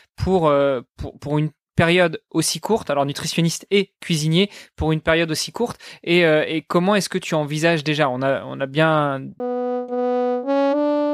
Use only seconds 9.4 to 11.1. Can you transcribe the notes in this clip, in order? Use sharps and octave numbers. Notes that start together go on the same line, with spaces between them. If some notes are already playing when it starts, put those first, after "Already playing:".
Already playing: B3
B3
C#4
D4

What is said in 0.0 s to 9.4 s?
pour, pour, pour une période aussi courte, alors nutritionniste et cuisinier pour une période aussi courte. Et, euh, et comment est-ce que tu envisages déjà? On a, on a bien